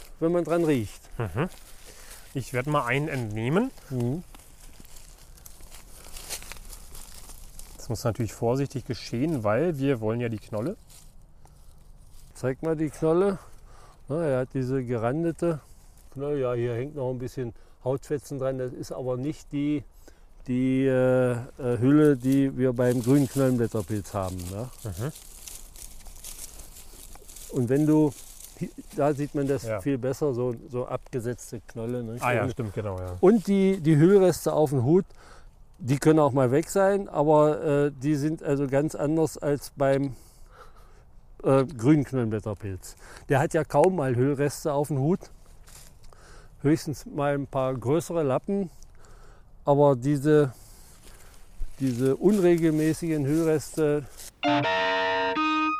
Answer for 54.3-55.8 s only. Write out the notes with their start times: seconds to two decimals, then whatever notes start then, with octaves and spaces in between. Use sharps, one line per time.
54.44 C3 D4 F5
54.64 A#4 E5 A#5
55.37 D#4 D#6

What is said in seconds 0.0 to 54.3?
wenn man dran riecht. Mhm. Ich werde mal einen entnehmen. Das muss natürlich vorsichtig geschehen, weil wir wollen ja die Knolle. Zeig mal die Knolle. Na, er hat diese gerandete Knolle. Ja, hier hängt noch ein bisschen Hautfetzen dran. Das ist aber nicht die, die äh, äh, Hülle, die wir beim grünen Knollenblätterpilz haben. Ne? Mhm. Und wenn du, da sieht man das Ja. viel besser, so, so abgesetzte Knolle. Ne? Ah ja, stimmt, genau. Ja. Und die, die Hüllreste auf dem Hut, Die können auch mal weg sein, aber äh, die sind also ganz anders als beim äh, grünen Knollenblätterpilz. Der hat ja kaum mal Hüllreste auf dem Hut. Höchstens mal ein paar größere Lappen. Aber diese, diese unregelmäßigen Hüllreste